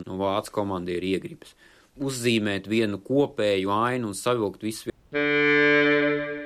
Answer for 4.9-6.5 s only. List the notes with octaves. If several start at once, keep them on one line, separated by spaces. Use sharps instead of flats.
D3